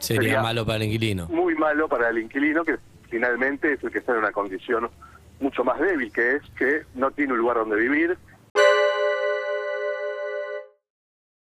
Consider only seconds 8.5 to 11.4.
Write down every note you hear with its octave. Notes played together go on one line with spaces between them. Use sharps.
G#4 C5 D5 F#6 B6